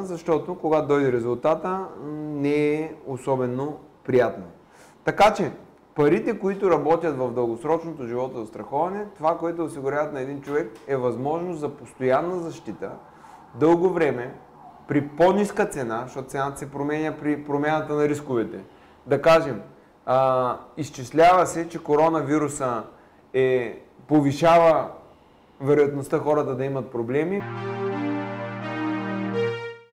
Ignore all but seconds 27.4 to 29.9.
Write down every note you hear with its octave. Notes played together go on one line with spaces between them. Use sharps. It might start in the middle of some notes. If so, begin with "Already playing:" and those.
Already playing: A#2 G3
G4
D4
D#4
A#4